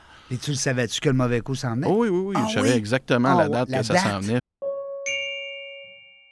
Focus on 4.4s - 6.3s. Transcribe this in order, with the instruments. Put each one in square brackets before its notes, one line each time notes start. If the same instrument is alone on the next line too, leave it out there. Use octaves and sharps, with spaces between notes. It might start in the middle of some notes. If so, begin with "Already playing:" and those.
[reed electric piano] C#5
[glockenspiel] C#7 D7 F7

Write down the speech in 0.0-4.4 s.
Et tu le savais-tu que le mauvais coup s'en venait? Oh oui, oui, oui. Ah je savais oui? exactement Ah la date la que ça s'en venait.